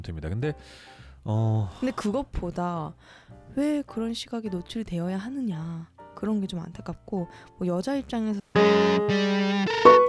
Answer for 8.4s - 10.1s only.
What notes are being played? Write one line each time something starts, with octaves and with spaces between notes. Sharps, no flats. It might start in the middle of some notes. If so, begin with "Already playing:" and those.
F#3 G#3 C#4
G3
A4 A#4
B4 C#6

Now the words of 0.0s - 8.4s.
듭니다. 근데 어 근데 그것보다 왜 그런 시각이 노출이 되어야 하느냐 그런 게좀 안타깝고 뭐 여자 입장에서